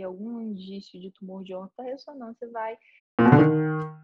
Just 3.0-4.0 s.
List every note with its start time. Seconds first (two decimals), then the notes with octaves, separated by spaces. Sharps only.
3.19 A#2
3.25 B2
3.32 D3
3.39 D#3